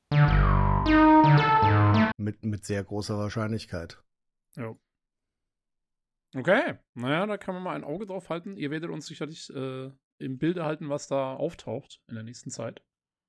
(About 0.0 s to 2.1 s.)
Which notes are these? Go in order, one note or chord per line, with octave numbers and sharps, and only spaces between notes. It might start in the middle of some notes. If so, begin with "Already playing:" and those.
D3
G1
D#4
D3
A4
G#2
A3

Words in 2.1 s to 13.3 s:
Mit, mit sehr großer Wahrscheinlichkeit. Ja. Okay, naja, da kann man mal ein Auge drauf halten. Ihr werdet uns sicherlich äh, im Bilde halten, was da auftaucht in der nächsten Zeit